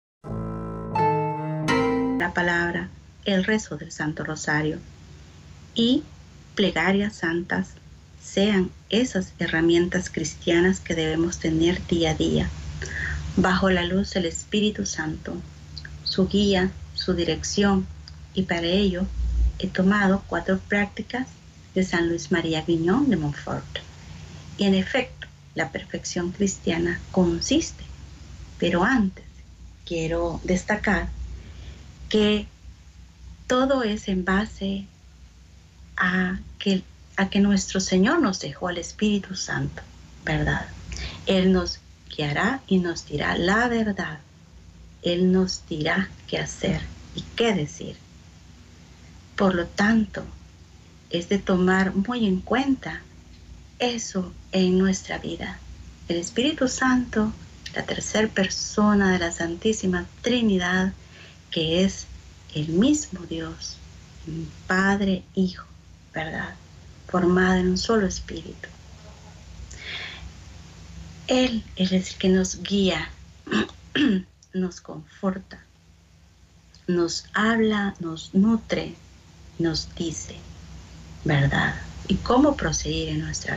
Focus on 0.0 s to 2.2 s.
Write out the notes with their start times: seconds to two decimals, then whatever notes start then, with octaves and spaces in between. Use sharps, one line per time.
0.24 A1
0.95 D#3 A4 A5
1.35 D#3
1.68 A1 C4 A#4 B5